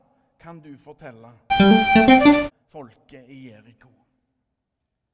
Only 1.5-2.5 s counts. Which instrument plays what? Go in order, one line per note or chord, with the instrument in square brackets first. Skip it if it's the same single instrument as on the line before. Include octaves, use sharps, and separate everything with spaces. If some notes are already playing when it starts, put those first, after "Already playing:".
Already playing: [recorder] G5
[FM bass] G3
A3
A3
[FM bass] C4 [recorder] G5
[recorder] D5
[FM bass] D4
[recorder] D5